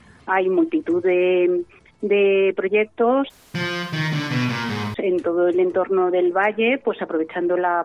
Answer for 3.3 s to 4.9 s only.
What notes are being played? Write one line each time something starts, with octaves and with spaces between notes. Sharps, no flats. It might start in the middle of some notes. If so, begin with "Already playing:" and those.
F3
D#3
D3
B2
A#2
G#2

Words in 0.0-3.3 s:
hay multitud de, de proyectos